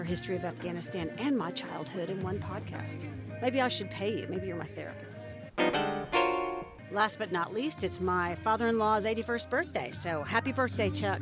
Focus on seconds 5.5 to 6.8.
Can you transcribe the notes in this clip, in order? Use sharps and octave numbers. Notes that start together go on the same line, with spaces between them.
F3 G3 B3 D4 D#4
D3 G3 G#3 F#5 G5 A5
D4 F4 F#4 A#4 C5 C#5